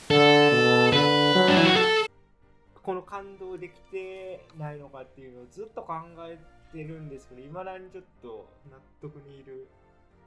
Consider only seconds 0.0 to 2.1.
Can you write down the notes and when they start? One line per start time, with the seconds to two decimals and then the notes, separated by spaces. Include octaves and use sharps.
0.10 D3 A4
0.52 B2
0.93 D3 B4
1.35 F#3
1.48 D4
1.57 E4
1.66 F#4
1.76 A4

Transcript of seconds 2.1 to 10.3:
この感動できてないのかっていうのをずっと考えてるんですけどいまだにちょっと納得にいる